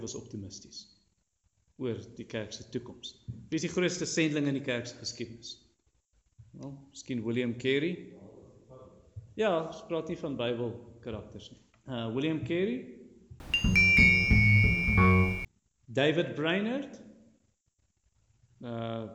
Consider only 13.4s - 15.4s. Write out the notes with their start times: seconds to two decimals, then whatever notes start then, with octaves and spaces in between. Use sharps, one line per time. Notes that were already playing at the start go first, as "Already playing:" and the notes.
13.54 F7
13.64 F#2
13.76 D7
13.97 F#2 C#7
14.30 G#2
14.64 F2
14.87 G#2
14.97 F#2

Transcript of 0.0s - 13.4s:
was optimisties oor die kerk se toekoms. Wie is die grootste sendeling in die kerk se geskiedenis? Nou, miskien William Carey. Ja, ons praat nie van Bybel karakters nie uh, William Carey,